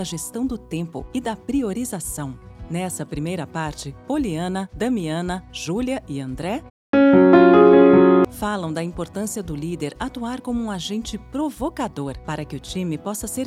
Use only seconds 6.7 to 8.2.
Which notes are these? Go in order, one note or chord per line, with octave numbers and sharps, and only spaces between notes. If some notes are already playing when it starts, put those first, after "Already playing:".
C#4
F#3
F4
G#4
C#4
F#3